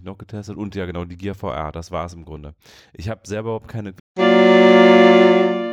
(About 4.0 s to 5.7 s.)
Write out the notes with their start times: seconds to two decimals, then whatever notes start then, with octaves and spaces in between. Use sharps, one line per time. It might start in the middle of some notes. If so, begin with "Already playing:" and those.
4.18 F#3 A#3 F4 D5